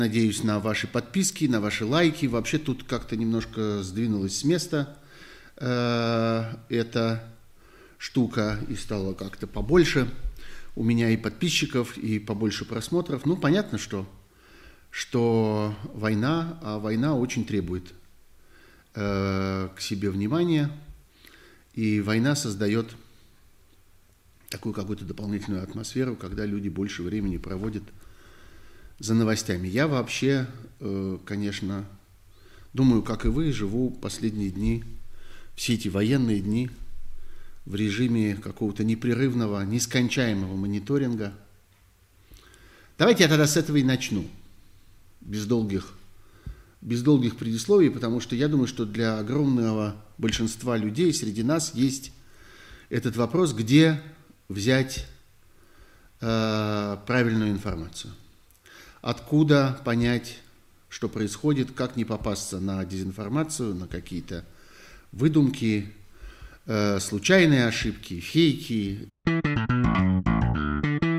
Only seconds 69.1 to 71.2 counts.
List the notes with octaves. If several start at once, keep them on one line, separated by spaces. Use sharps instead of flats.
E3
D3
A2
B2
A1
F#2
A1
A#1
D2
D3
E3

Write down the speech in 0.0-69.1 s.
надеюсь на ваши подписки, на ваши лайки. Вообще тут как-то немножко сдвинулась с места э, эта штука и стала как-то побольше. У меня и подписчиков, и побольше просмотров. Ну, понятно, что что война, а война очень требует э, к себе внимания, и война создает такую какую-то дополнительную атмосферу, когда люди больше времени проводят за новостями. Я вообще, э, конечно, думаю, как и вы, живу последние дни, все эти военные дни в режиме какого-то непрерывного, нескончаемого мониторинга. Давайте я тогда с этого и начну– без долгих, без долгих предисловий, потому что я думаю, что для огромного большинства людей среди нас есть этот вопрос, где взять э, правильную информацию. Откуда понять, что происходит, как не попасться на дезинформацию, на какие-то выдумки, э, случайные ошибки, фейки